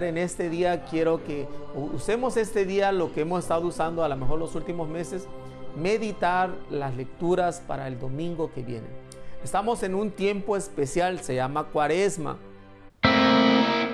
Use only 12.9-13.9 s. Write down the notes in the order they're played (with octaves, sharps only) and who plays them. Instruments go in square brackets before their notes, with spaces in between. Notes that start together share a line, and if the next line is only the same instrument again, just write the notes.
[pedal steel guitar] A3 C4 E5 [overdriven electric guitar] A#3 E4